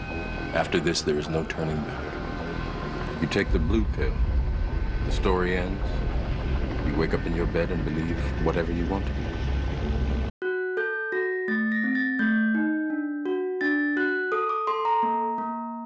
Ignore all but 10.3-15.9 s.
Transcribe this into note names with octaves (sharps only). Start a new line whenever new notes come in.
F#4 F#6
A4 G6
F#4 A#6
A3 A6
A#6
C4
A6
A3 G6
D#4
D4
F#4
D4 A6
F#4 F#6
A4 D#6
D6
A4 C6
A#5
A#3
A#3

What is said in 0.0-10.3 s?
After this, there is no turning back. You take the blue pill. The story ends. You wake up in your bed and believe whatever you want to believe.